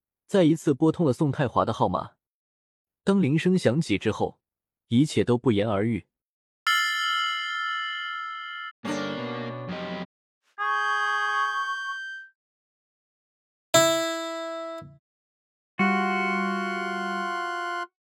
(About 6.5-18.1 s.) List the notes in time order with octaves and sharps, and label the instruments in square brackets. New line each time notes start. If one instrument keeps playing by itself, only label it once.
[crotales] E6 F6 A6 C7 F#7 G7
[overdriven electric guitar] G2 D3 [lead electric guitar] A#3 [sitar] C#4 D4
[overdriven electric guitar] B2
[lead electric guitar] F2 G4 [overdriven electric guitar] F#3 D#5
[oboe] G#4 [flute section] C#6 [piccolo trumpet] G6
[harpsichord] E4
[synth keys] G3 [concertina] F4 C6 F#6 [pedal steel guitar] F#4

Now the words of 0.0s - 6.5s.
再一次拨通了宋太华的号码。当铃声响起之后，一切都不言而喻。